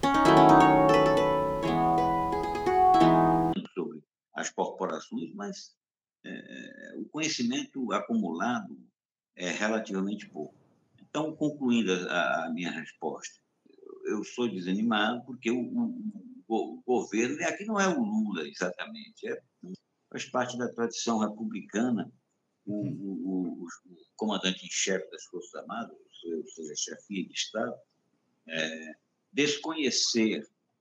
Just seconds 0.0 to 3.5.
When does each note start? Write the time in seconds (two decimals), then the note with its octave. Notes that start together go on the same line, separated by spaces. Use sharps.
0.03 C#4
0.14 D#4
0.25 D#3 F#3 A3 E4
0.37 C#4
0.49 D#4
0.60 C#5
0.89 A4 B4
1.06 A4
1.17 B4
1.63 E3 G#3 B3 C#5
1.98 B4
2.32 G#4
2.43 G#4
2.55 G#4
2.66 F#4
2.94 E4
3.00 E3 G#3 B3 D#4